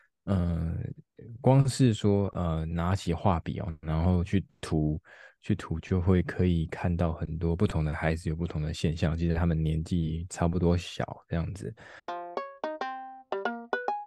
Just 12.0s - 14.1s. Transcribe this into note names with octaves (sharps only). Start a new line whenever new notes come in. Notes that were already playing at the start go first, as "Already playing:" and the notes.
F3
C#5
D#4
C4
G3
A#3
B4
G#5